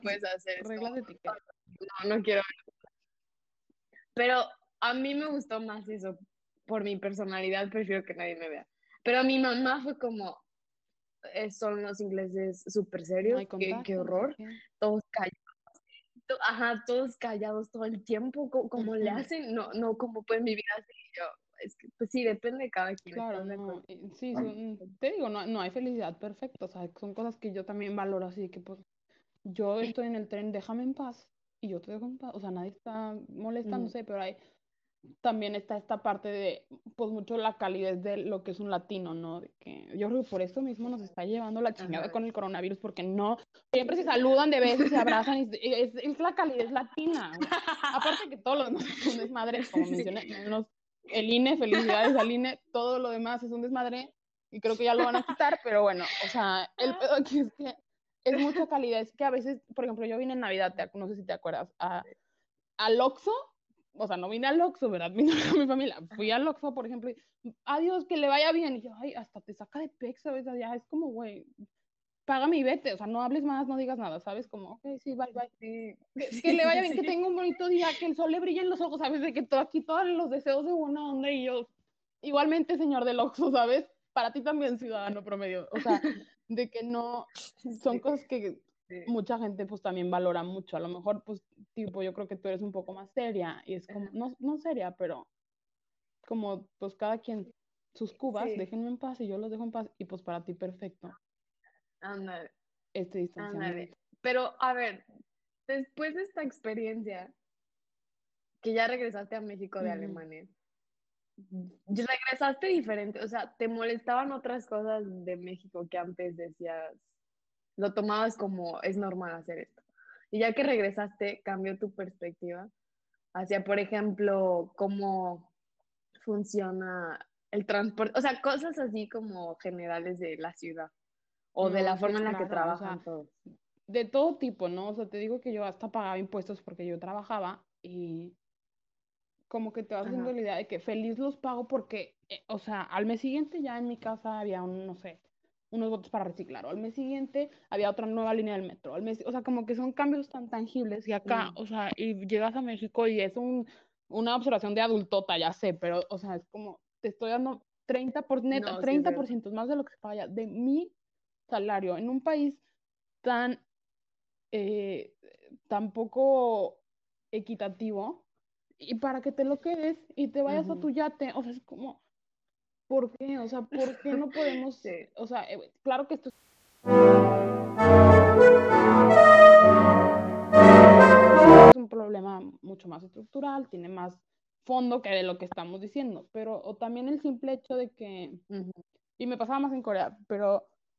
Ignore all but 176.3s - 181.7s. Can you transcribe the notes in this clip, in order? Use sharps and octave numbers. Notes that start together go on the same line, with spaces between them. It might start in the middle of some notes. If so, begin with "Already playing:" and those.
A2 G3 B3
F#2 D#3 A3 A4
A4
B4
A2 F#3 B3 A4
E5
D#5
G2 F#3 A3
G2 F#3 A3 D#5
E5
D#5
C5
D#4
D#2 D#3 F#3 E4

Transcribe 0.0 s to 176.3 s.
puedes hacer. Es Reglas como, de etiqueta. no, no quiero ver. Pero a mí me gustó más eso. Por mi personalidad prefiero que nadie me vea. Pero a mi mamá fue como, eh, son los ingleses súper serios, qué, qué horror, todos callados. To- Ajá, todos callados todo el tiempo, co- como le hacen, no, no, cómo pueden vivir así. Yo, es que, pues sí, depende de cada quien, Claro, ¿estás de no, sí, son- te digo, no, no hay felicidad perfecta, o sea, son cosas que yo también valoro, así que pues yo estoy en el tren, déjame en paz y yo te dejo en paz, o sea, nadie está molestándose, pero hay, también está esta parte de, pues mucho la calidez de lo que es un latino, ¿no? De que yo creo que por eso mismo nos está llevando la chingada Ajá. con el coronavirus, porque no, siempre se saludan de veces, se abrazan, y es, es la calidez latina. Aparte que todo lo demás es un desmadre, como mencioné, menos el INE, felicidades al INE, todo lo demás es un desmadre, y creo que ya lo van a quitar, pero bueno, o sea, el pedo aquí es que es mucha calidad, es que a veces, por ejemplo, yo vine en Navidad, te- no sé si te acuerdas, a, al Oxxo, o sea, no vine al Oxxo, ¿verdad? Vine con mi familia, fui al Oxxo, por ejemplo, y, adiós, que le vaya bien, y yo, ay, hasta te saca de pex, ¿sabes? Ya es como, güey, págame y vete, o sea, no hables más, no digas nada, ¿sabes? Como, ok, sí, bye, bye. Sí. Que, que le vaya bien, que tenga un bonito día, que el sol le brille en los ojos, ¿sabes? De que todo aquí todos los deseos de buena onda y yo, igualmente, señor del Oxxo, ¿sabes? Para ti también, ciudadano promedio, o sea, de que no, son cosas que Sí. mucha gente pues también valora mucho, a lo mejor pues tipo yo creo que tú eres un poco más seria y es como, no, no seria, pero como pues cada quien sus cubas, Sí. déjenme en paz y yo los dejo en paz y pues para ti perfecto Ándale, este distanciamiento. Pero, a ver, después de esta experiencia, que ya regresaste a México de. Alemania, regresaste diferente, o sea, ¿te molestaban otras cosas de México que antes decías, lo tomabas como es normal hacer esto? Y ya que regresaste, cambió tu perspectiva hacia, por ejemplo, cómo funciona el transporte, o sea, cosas así como generales de la ciudad o de la sí, forma en la que o trabajan sea, todos. de todo tipo, ¿no? O sea, te digo que yo hasta pagaba impuestos porque yo trabajaba y como que te vas haciendo la idea de que feliz los pago porque, eh, o sea, al mes siguiente ya en mi casa había un, no sé, unos botes para reciclar, o al mes siguiente había otra nueva línea del metro, al mes, o sea, como que son cambios tan tangibles y acá, Mm. o sea, y llegas a México y es un, una observación de adultota, ya sé, pero, o sea, es como, te estoy dando 30 por, neta, No, sí es 30% más de lo que se paga de mi salario, en un país tan, eh, tan poco equitativo, y para que te lo quedes y te vayas a tu yate, o sea, es como, ¿por qué? O sea, ¿por qué no podemos, Sí. o sea, eh, claro que esto